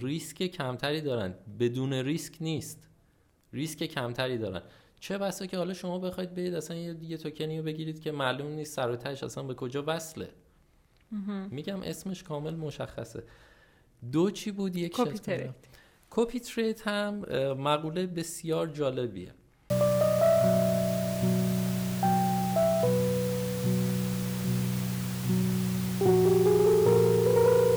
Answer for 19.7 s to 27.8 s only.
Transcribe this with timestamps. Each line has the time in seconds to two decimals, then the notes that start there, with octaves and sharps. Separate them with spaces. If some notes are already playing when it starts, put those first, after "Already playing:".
Already playing: B2 F#3 D5
19.81 D5
20.01 D#5
20.21 E5
20.41 B2 F#3
21.22 B2 F#3
22.03 B2 F#3 G5
22.56 E5
22.83 B2 F#3 B4
23.64 B2 F#3
24.44 B2 F#3
25.25 B2 F#3
26.01 G4
26.05 A#2 F3 F#4
26.26 G4
26.46 G#4
26.59 G#4
26.66 A4
26.86 A#2 F3 A#4
27.26 B4
27.36 A#4
27.46 B4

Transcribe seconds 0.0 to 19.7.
ریسک کمتری دارن. بدون ریسک نیست. ریسک کمتری دارن. چه بسا که حالا شما بخواید برید اصلا یه دیگه توکنی رو بگیرید که معلوم نیست سر و اصلا به کجا وصله. میگم اسمش کامل مشخصه. دو چی بود؟ یک copy trade copy trade هم مقوله بسیار جالبیه.